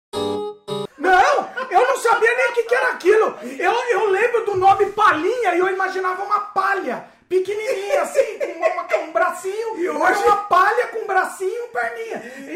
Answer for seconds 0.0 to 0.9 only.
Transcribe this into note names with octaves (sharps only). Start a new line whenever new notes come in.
G2 G3 A#3 G#4
C#3 G3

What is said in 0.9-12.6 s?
Não! Eu não sabia nem o que, que era aquilo. Eu, eu lembro do nome palhinha e eu imaginava uma palha pequenininha, assim, com, uma, com um bracinho, e hoje uma palha com um bracinho e perninha.